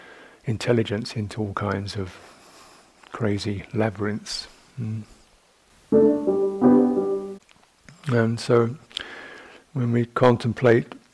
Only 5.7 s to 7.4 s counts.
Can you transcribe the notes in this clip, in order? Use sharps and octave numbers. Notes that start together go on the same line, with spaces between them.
A3 D4
G3
B3 D4 G4 B4
G3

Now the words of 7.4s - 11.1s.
And so when we contemplate